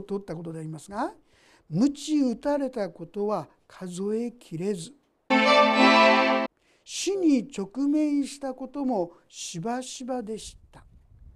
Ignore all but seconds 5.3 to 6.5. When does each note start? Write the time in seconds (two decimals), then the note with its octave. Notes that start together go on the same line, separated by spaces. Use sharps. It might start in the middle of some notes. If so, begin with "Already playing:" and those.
Already playing: A3 C4 A4
5.45 D5
5.77 A3 C4 E4 G4 E5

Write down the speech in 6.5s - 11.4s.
死に直面したこともしばしばでした」